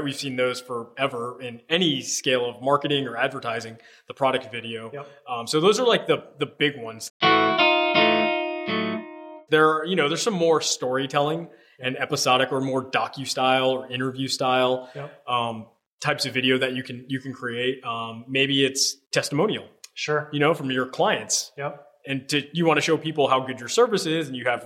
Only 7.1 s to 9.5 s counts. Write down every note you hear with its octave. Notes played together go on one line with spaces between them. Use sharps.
A2 E3 A3 E4 F#4
D#4 F4
A2 E3 A3 D#4 F4
A2 F#3 A3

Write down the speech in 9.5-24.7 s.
There, are, you know, there's some more storytelling and episodic or more docu style or interview style Yep. um, types of video that you can you can create. Um, maybe it's testimonial, Sure. you know, from your clients, Yep. and to, you want to show people how good your service is, and you have